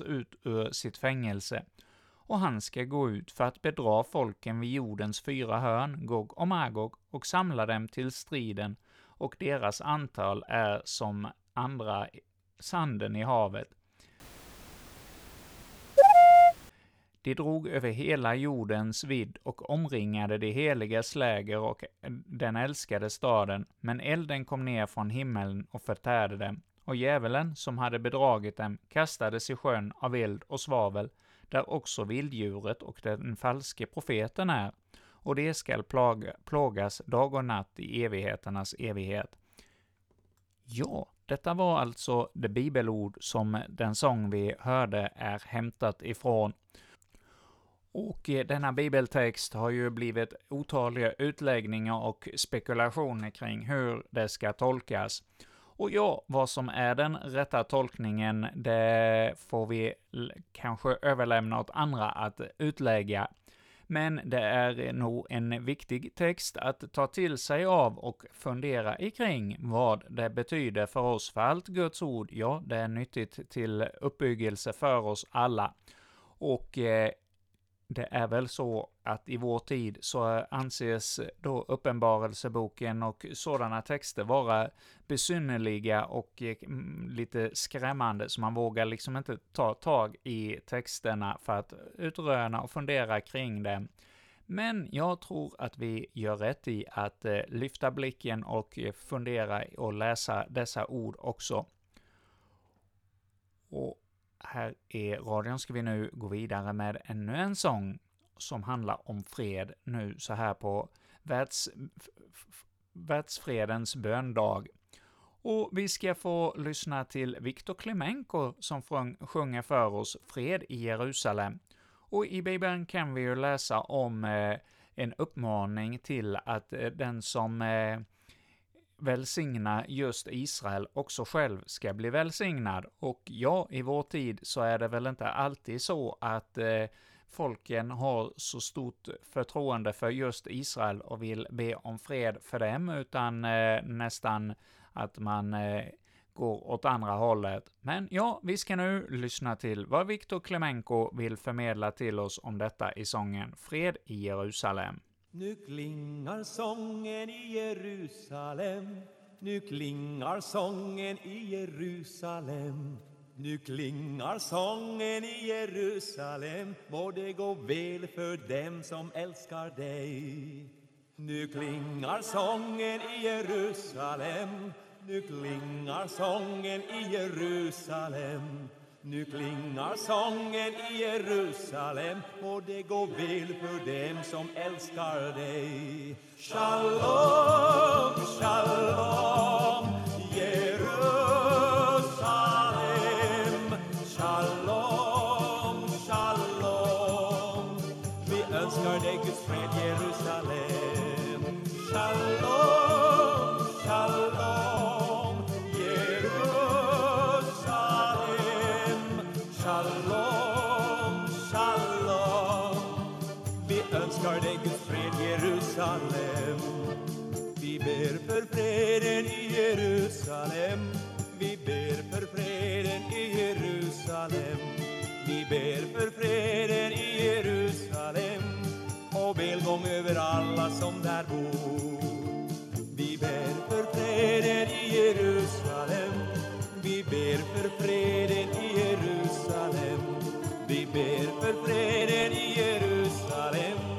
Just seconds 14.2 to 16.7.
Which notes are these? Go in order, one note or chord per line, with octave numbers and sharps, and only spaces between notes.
C#5
G5
G#5
F5